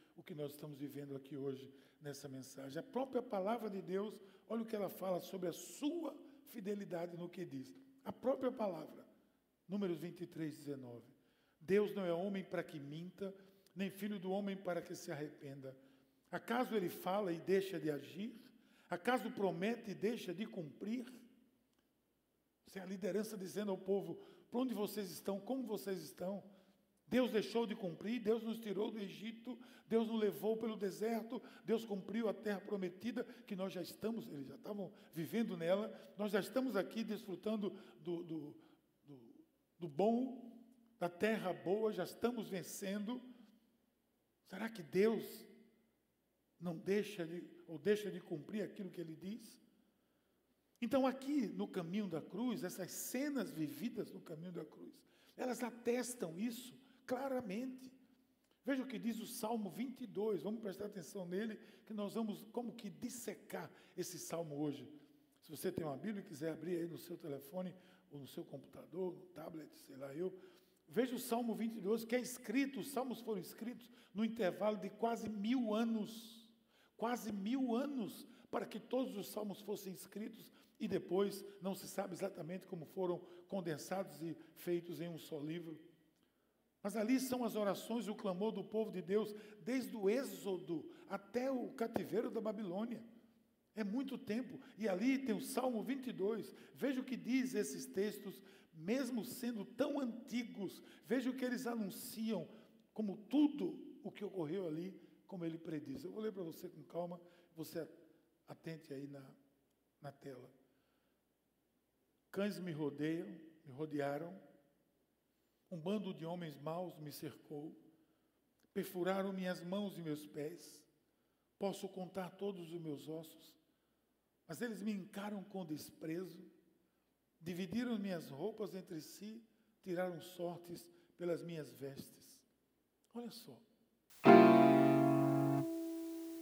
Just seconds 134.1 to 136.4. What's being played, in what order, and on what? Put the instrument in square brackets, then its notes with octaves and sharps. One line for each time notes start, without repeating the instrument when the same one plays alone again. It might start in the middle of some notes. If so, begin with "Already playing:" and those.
[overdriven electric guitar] C#3 [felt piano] G3 A#3 F4 [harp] E4 G4